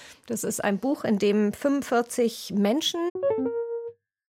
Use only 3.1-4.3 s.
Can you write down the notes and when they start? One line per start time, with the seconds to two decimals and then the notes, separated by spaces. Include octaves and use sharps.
3.15 F#4
3.23 C#5
3.30 A4
3.38 C4
3.46 A#4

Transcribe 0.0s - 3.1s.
Das ist ein Buch, in dem 45 Menschen